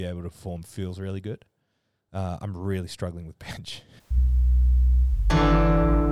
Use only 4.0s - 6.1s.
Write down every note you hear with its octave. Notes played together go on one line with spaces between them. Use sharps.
B1
G1
G1 D3 E3 D4
A1